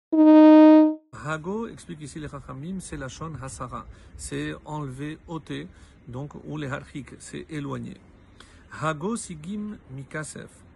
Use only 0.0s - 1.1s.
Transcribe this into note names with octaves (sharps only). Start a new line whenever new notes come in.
D#4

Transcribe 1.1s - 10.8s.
Hago, explique ici les Chachamim, c'est la Shon Hasara. C'est enlever, ôter, donc, ou les Harchik, c'est éloigner. Hago Sigim Mikasef.